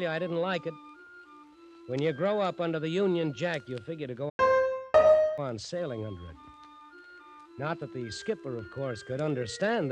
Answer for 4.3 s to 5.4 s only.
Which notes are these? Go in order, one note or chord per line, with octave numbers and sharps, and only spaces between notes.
C5
D#5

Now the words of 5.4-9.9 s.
on sailing under it. Not that the skipper, of course, could understand